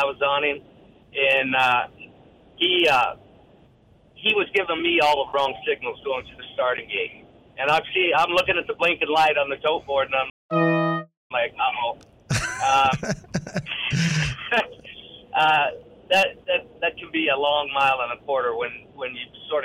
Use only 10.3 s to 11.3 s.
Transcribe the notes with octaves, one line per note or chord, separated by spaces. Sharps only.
E3 D#5